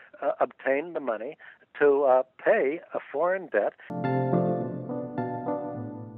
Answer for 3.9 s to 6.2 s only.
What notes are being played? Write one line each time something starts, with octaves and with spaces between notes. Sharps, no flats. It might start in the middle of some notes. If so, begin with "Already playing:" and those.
Already playing: C3 F3 A3 D4 F5 A5
C3 F5 A5
F3 A3 D4
B2
B3 D4
B2 F5 A5
B3 D4
A2